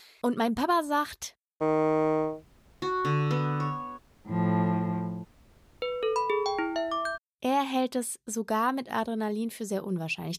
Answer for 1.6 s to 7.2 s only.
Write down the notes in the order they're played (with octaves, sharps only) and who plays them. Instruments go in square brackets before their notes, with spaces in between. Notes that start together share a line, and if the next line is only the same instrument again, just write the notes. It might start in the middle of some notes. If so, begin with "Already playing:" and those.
[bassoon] D#3
[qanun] F#4
D3
B3
C#5
[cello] A2 F3
[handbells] B4
A4
B5
G#4
G5
E4
E5
D6
G6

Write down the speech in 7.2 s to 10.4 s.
er hält es sogar mit Adrenalin für sehr unwahrscheinlich.